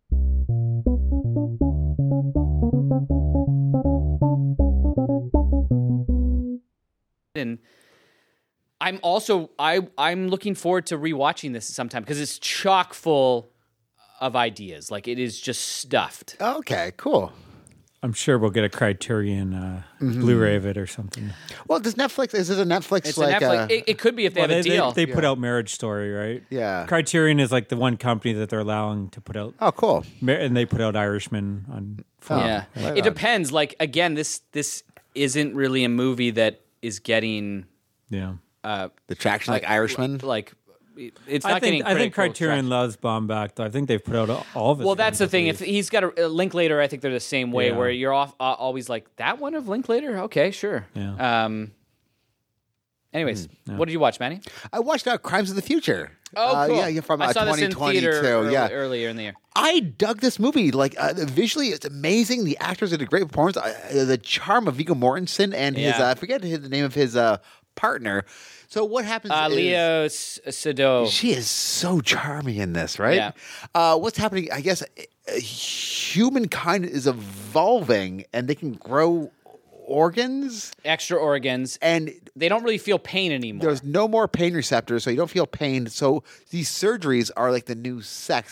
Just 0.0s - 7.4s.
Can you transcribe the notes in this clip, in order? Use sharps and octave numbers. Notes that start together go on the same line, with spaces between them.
C2
A#2
C2 B3
C#4
A#2
D4
D2 C#4
C#3
C#4
D2 D4
A#3
C#3 B3
C4
D2 C#4
C#4
C#3
C4
D2 C#4
C#3 D4
C2 C#4
D4
B2 C4
C#4
C2 D4
C#4
B2 B3
B3
C2 B3